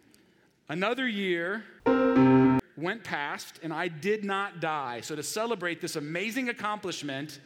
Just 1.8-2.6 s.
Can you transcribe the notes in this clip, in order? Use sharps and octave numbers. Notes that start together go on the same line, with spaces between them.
C4 A#4
C3
C3